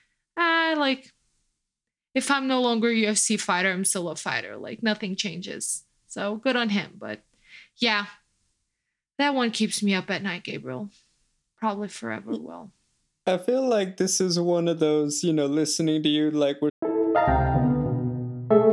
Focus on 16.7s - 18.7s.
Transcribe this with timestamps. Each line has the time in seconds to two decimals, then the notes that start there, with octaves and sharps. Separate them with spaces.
16.82 E4 A4
17.15 D#5 F5 A5 A#5
17.27 C#2 C3 G5
17.54 D3 B3
17.86 B2
18.51 A3 G#4 A4 E5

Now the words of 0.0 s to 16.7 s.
ah, like if I'm no longer a UFC fighter, I'm still a fighter. Like nothing changes. So good on him. But yeah, that one keeps me up at night, Gabriel. Probably forever will. I feel like this is one of those, you know, listening to you, like we're